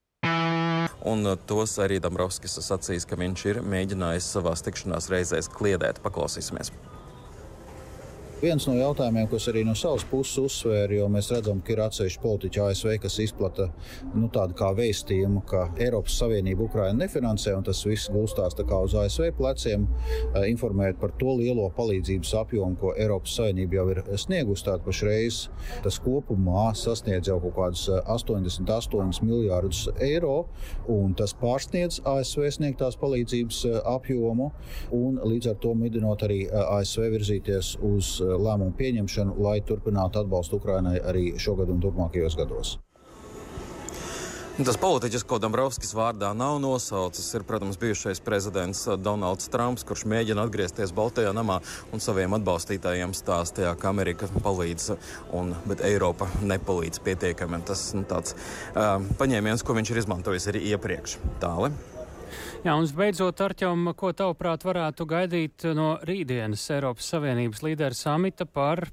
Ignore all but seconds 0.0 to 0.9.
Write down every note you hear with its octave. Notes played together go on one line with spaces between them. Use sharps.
E3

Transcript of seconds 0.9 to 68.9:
un eh, tos arī Dabrovskis sacīs, ka viņš ir mēģinājis savās tikšanās reizēs kliedēt. Paklausīsimies! Viens no jautājumiem, kas arī no savas puses uzsvēra, jo mēs redzam, ka ir atsevišķi politiķi ASV, kas izplata nu, tādu kā vēstījumu, ka Eiropas Savienība Ukraina nefinansē, un tas viss gulstās uz ASV pleciem, eh, informējot par to lielo palīdzības apjomu, ko Eiropas Savienība jau ir sniegusi. Tātad pašreiz tas kopumā sasniedz jau kaut kādus 88 eh, miljārdus eiro, un tas pārsniedz ASV sniegtās palīdzības eh, apjomu, un līdz ar to midinot arī ASV virzīties uz lēmumu pieņemšanu, lai turpinātu atbalstu Ukrainai arī šogad un turpmākajos gados. Tas politiķis, ko Dombrovskis vārdā nav nosaucis, ir, protams, bijušais prezidents Donalds Trumps, kurš mēģina atgriezties Baltajā namā un saviem atbalstītājiem stāstīja, ka Amerika palīdz, un, bet Eiropa nepalīdz pietiekami. Tas nu, tāds uh, paņēmiens, ko viņš ir izmantojis arī iepriekš. Tālāk. Jā, un beidzot, Arķom, ko tavuprāt varētu gaidīt no rītdienas Eiropas Savienības līderu samita par